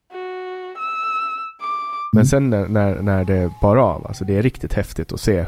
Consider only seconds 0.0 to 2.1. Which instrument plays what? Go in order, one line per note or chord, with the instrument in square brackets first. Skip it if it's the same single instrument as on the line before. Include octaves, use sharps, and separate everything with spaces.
[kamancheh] F#4
E6
D6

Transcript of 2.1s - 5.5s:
Men sen när, när, när det bar av, alltså det är riktigt häftigt att se